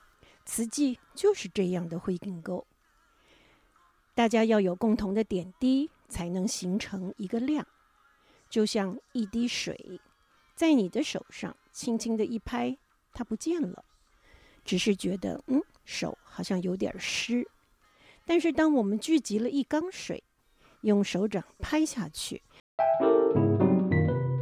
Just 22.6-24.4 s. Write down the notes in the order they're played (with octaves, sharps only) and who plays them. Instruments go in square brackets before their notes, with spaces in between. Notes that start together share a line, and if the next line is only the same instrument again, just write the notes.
[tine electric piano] E5 G5 G#5
C#4 E4 G4 A4 A#4
G#2 C#3 B3 E4 G#4
F#3 G3 C4 D#4 F#4
F#2 A#2 D#3 B6
C3 B4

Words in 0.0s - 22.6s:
慈济就是这样的灰金钩，大家要有共同的点滴，才能形成一个亮。就像一滴水，在你的手上轻轻的一拍，它不见了，只是觉得嗯，手好像有点湿。但是，当我们聚集了一缸水，用手掌拍下去，